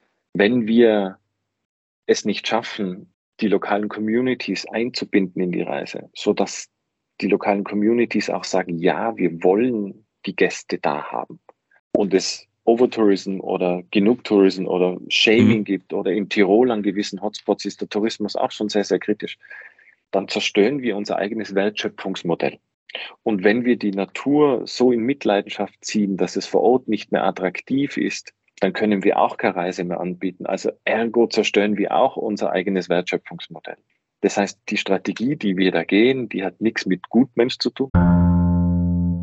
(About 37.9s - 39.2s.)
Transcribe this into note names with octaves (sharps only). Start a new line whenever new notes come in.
F2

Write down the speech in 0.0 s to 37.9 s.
Wenn wir es nicht schaffen, die lokalen Communities einzubinden in die Reise, so dass die lokalen Communities auch sagen, ja, wir wollen die Gäste da haben und es Overtourism oder Genugtourism oder Shaming mhm. gibt oder in Tirol an gewissen Hotspots ist der Tourismus auch schon sehr, sehr kritisch, dann zerstören wir unser eigenes Wertschöpfungsmodell. Und wenn wir die Natur so in Mitleidenschaft ziehen, dass es vor Ort nicht mehr attraktiv ist, dann können wir auch keine Reise mehr anbieten. Also ergo zerstören wir auch unser eigenes Wertschöpfungsmodell. Das heißt, die Strategie, die wir da gehen, die hat nichts mit Gutmensch zu tun